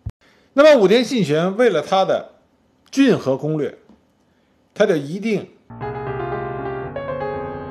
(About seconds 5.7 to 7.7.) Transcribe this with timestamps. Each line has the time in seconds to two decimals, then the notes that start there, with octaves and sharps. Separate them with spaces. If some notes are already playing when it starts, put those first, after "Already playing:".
Already playing: A#1
5.81 C2 G#4
5.95 G#4
6.07 C2 G4
6.19 F4
6.32 G#3 G4
6.57 C#4
6.65 G4
6.82 G1
6.96 C#5
7.08 G1 C5
7.20 G#4
7.33 F2